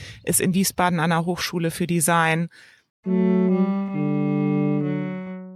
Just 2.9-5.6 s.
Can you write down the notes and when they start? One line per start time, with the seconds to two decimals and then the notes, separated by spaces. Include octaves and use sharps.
3.06 F#3 A3
3.50 G3
3.94 D3 G3
4.83 F#3